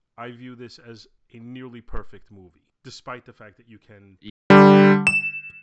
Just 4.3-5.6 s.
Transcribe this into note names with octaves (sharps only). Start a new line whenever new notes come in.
D3 G3
E7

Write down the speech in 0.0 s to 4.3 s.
I view this as a nearly perfect movie, despite the fact that you can pick